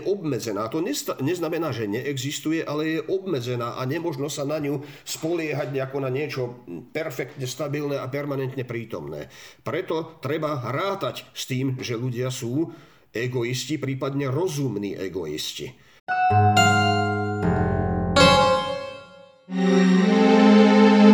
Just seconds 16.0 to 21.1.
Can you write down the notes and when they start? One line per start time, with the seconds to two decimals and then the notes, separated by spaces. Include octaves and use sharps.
16.08 F#5 E6
16.30 G#2
16.57 F5
17.42 F1
18.16 C#4 C5
19.47 F#3 C4 G4 A#6
19.91 G#3 C4 A4